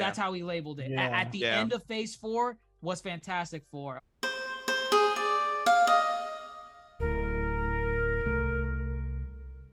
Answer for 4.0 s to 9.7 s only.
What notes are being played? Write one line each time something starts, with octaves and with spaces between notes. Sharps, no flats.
C5
C5
G#4
D5
F5
D#5
D1 A2 A#4
C2 A3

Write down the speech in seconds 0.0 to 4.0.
that's how he labeled it. A- Yeah. At, the Yeah. end of phase four was Fantastic Four.